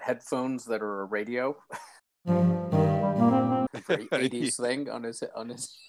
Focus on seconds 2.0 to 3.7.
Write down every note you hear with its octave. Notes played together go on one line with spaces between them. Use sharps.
G2 F3
G2 D#3
G3
A#2 A#3
C4
C4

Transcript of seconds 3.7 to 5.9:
eighties thing on his on his.